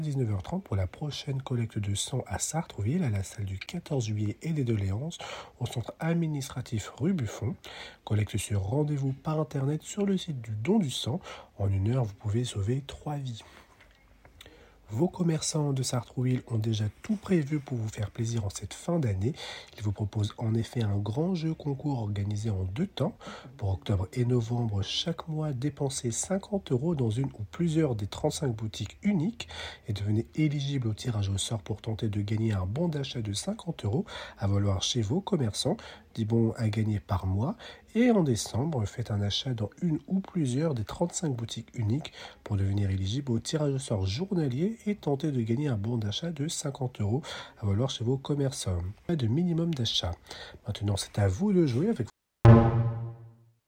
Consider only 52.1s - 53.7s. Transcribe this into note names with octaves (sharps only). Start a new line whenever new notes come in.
A#2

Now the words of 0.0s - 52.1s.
19h30 pour la prochaine collecte de sang à Sartrouville, à la salle du 14 juillet et des doléances, au centre administratif rue Buffon. Collecte sur rendez-vous par internet sur le site du don du sang. En une heure, vous pouvez sauver trois vies. Vos commerçants de Sartrouville ont déjà tout prévu pour vous faire plaisir en cette fin d'année. Ils vous proposent en effet un grand jeu concours organisé en deux temps. Pour octobre et novembre, chaque mois, dépensez 50 euros dans une ou plusieurs des 35 boutiques uniques et devenez éligible au tirage au sort pour tenter de gagner un bon d'achat de 50 euros à valoir chez vos commerçants. 10 bons à gagner par mois. Et en décembre, faites un achat dans une ou plusieurs des 35 boutiques uniques pour devenir éligible au tirage au sort journalier et tenter de gagner un bon d'achat de 50 euros à valoir chez vos commerçants. Pas de minimum d'achat. Maintenant, c'est à vous de jouer avec